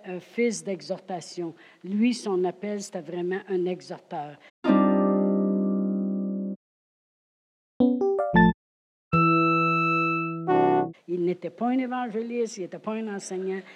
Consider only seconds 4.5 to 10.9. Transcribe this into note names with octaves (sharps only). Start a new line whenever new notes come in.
G3 C4 D4 D#4 F4
B3 C#4
G4
D5 F5
A1 F3 A3 A5 A6
E3 E6
C2 D4 F#4